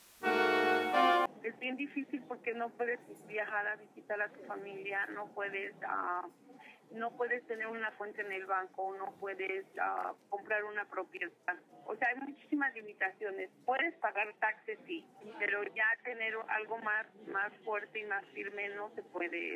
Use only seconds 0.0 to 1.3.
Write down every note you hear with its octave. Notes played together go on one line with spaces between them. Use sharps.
G#2 A3 A#3 F#4
C4 F4 D5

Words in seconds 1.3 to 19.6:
es bien difícil porque no puedes viajar a visitar a tu familia, no puedes uh, no puedes tener una cuenta en el banco, no puedes uh, comprar una propiedad. O sea, hay muchísimas limitaciones. Puedes pagar taxes, sí, pero ya tener algo más, más fuerte y más firme no se puede.